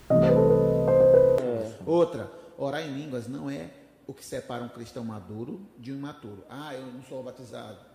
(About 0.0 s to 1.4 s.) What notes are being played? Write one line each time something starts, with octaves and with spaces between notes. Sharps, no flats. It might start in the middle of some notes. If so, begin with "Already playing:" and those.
C2 C3 E3 A3 D#5
C5
B4
A4
B4
C5
C5
B4